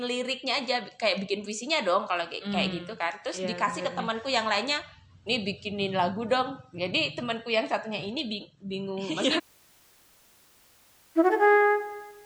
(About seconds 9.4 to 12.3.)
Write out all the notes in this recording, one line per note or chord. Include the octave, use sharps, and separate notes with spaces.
E4
F#4
A4
G#4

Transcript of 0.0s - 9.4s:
liriknya aja kayak bikin puisinya dong kalau kayak, kayak Hmm. gitu kan. Terus Iya, dikasih ke bener. temanku yang lainnya nih bikinin lagu dong. Jadi temanku yang satunya ini bing- bingung Yang